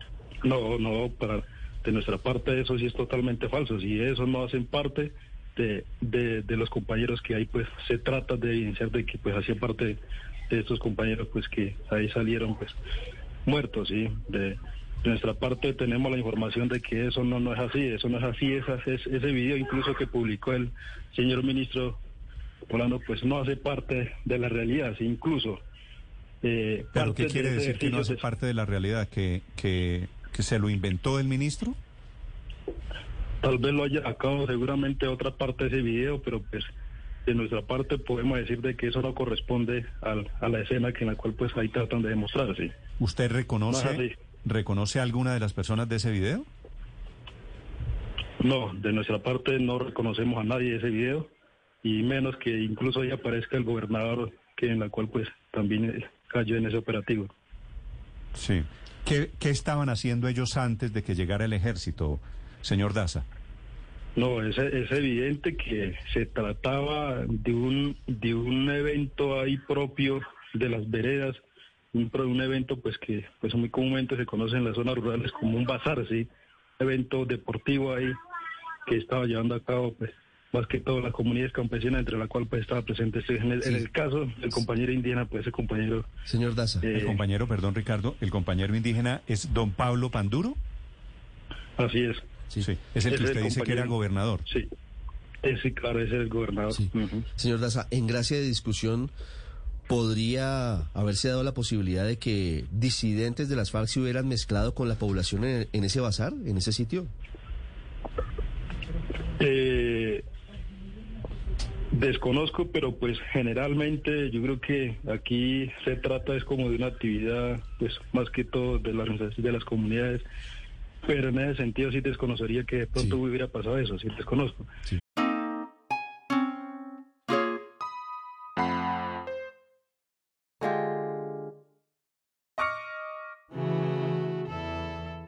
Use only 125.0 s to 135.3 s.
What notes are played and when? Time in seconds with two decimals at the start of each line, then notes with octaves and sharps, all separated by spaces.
125.17 A#3 C4 D#4 A4
125.90 G#5
126.30 C4 C#4
127.28 A#3 F4 G#4 C#5
127.81 B5 D#6
128.57 F2 A3 F#5 B5 C7
129.27 C5
130.61 D3 G#3 F4 G4
132.58 D#5 C#6 D6 F6 A#6 C#7
133.52 C#3 E3 A3 F#4
134.48 E2 E4 A4